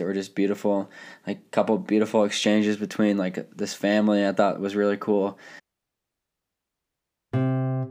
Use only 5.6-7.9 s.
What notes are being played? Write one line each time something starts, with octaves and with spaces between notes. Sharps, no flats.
C3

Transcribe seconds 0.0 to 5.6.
were just beautiful, like a couple beautiful exchanges between like this family. I thought was really cool,